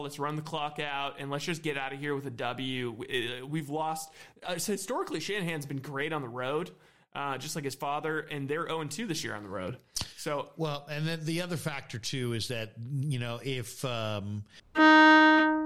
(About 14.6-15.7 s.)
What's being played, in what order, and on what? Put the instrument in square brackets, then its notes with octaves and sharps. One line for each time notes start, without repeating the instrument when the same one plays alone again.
[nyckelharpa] D#4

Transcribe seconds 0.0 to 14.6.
Let's run the clock out, and let's just get out of here with a W. We've lost. Uh, historically, Shanahan's been great on the road uh, just like his father, and they're 0 2 this year on the road. So well, and then the other factor too is that you know if um,